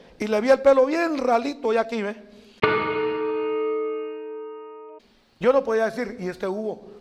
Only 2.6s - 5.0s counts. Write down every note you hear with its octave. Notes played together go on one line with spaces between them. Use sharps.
D#4 A4 D6 F6 F#6